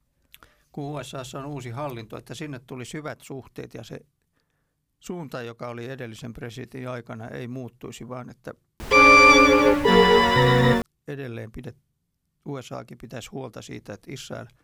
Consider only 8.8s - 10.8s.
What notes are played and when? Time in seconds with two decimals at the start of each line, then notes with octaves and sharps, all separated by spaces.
8.91 C#4 D4 G#4 C5 D6
9.85 F#3 A#3 G#4 A#4 B5 A6
10.36 C3 B4 A#6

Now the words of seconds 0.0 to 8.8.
kun USA on uusi hallinto, että sinne tuli hyvät suhteet ja se suunta, joka oli edellisen presidentin aikana, ei muuttuisi, vaan että